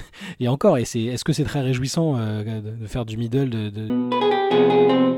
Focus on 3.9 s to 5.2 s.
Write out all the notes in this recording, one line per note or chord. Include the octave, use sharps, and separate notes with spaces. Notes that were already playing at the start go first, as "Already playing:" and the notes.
Already playing: B2 B3
B4
G#4
G4
C3 F3 B3 G#4
G#4
C4